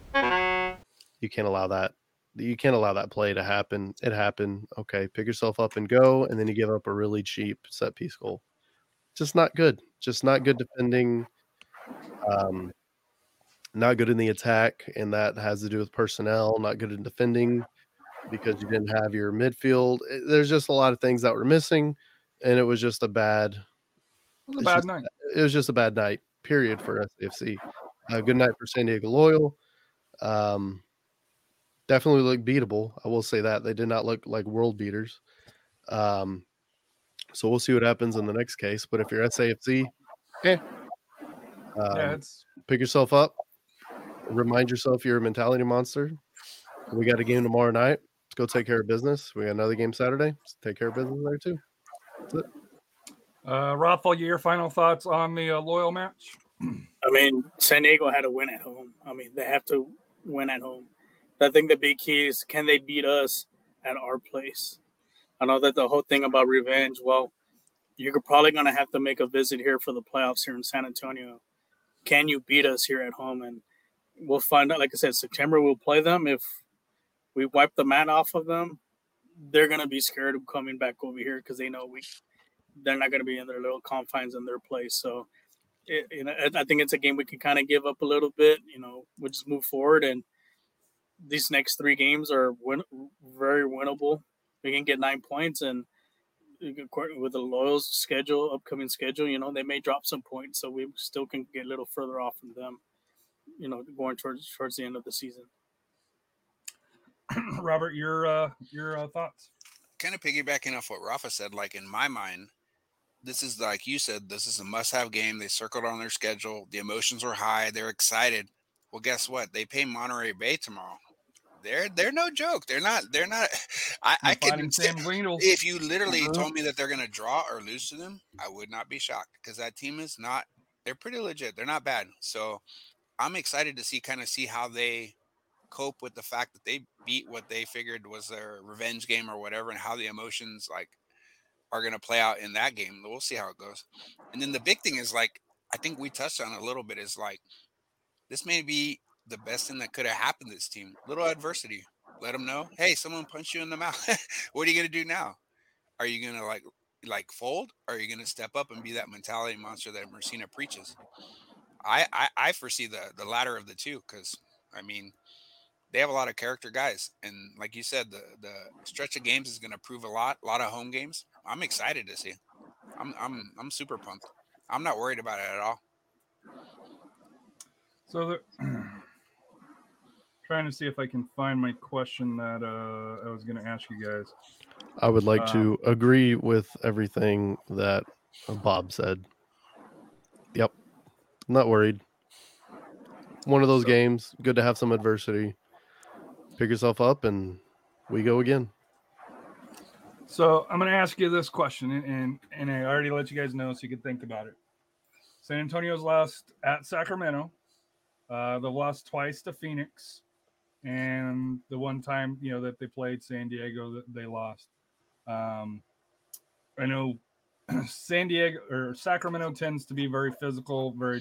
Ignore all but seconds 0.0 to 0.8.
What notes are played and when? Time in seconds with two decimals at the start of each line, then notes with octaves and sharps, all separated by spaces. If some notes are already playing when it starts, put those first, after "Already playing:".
0.14 C#4
0.22 B2
0.30 F#3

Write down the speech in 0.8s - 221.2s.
You can't allow that you can't allow that play to happen. It happened. Okay, pick yourself up and go, and then you give up a really cheap set piece goal. Just not good. Just not good defending. Um, not good in the attack, and that has to do with personnel. Not good in defending because you didn't have your midfield. There's just a lot of things that were missing, and it was just a bad. It was a bad just- night. It was just a bad night. Period for SAFC. Uh, good night for San Diego Loyal. Um, definitely look beatable. I will say that they did not look like world beaters. Um, so we'll see what happens in the next case. But if you're SAFC, eh, um, yeah, pick yourself up. Remind yourself you're a mentality monster. We got a game tomorrow night. Let's go take care of business. We got another game Saturday. Let's take care of business there too. Uh, Rafa. Your final thoughts on the uh, loyal match? I mean, San Diego had to win at home. I mean, they have to win at home. I think the big key is can they beat us at our place? I know that the whole thing about revenge, well, you're probably going to have to make a visit here for the playoffs here in San Antonio. Can you beat us here at home? And we'll find out. Like I said, September we'll play them. If we wipe the mat off of them, they're going to be scared of coming back over here because they know we they're not going to be in their little confines in their place. So it, you know, I I think it's a game we can kind of give up a little bit. You know, we'll just move forward, and these next three games are win- very winnable. We can get nine points, and with the Loyals schedule, upcoming schedule, you know, they may drop some points, so we still can get a little further off from them. You know, going towards towards the end of the season. Robert, your uh, your uh, thoughts? kind of piggybacking off what Rafa said, like in my mind, this is like you said, this is a must have game. They circled on their schedule. The emotions were high. They're excited. Well, guess what? They pay Monterey Bay tomorrow. they're they're no joke. They're not. They're not. I, I could. Sam If you literally Uh-huh. told me that they're going to draw or lose to them, I would not be shocked because that team is not. They're pretty legit. They're not bad. So I'm excited to see kind of see how they cope with the fact that they beat what they figured was their revenge game or whatever, and how the emotions like are going to play out in that game. We'll see how it goes. And then the big thing is like I think we touched on a little bit is like this may be the best thing that could have happened to this team. Little adversity. Let them know, hey, someone punched you in the mouth. what are you gonna do now? Are you gonna like like fold? Or are you gonna step up and be that mentality monster that Marcina preaches? I I, I foresee the the latter of the two because I mean they have a lot of character guys, and like you said, the the stretch of games is gonna prove a lot. A lot of home games. I'm excited to see. I'm I'm I'm super pumped. I'm not worried about it at all. So the, trying to see if I can find my question that uh, I was going to ask you guys. I would like Um, to agree with everything that Bob said. Yep. Not worried. One of those So- games, good to have some adversity. Pick yourself up and we go again. So I'm going to ask you this question, and, and I already let you guys know, so you can think about it. San Antonio's lost at Sacramento. Uh, they've lost twice to Phoenix, and the one time you know that they played San Diego, that they lost. Um, I know San Diego or Sacramento tends to be very physical, very